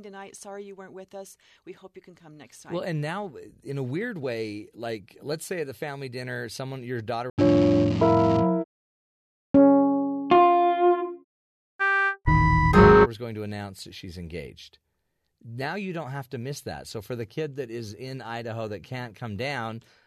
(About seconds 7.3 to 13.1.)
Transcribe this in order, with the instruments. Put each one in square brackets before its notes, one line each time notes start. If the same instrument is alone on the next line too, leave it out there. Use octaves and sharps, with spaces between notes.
[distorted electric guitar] F2 A2 [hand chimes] D4 F4 C#5
[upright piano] E4 A#4 [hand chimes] F5 B5
[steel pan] C#4
[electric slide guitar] F4
[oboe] G4
[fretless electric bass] D#1 A1 D#3 [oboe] B5
[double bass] G#1 F#3 [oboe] C4 [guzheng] G#4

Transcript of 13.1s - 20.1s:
was going to announce that she's engaged. Now you don't have to miss that. So for the kid that is in Idaho that can't come down,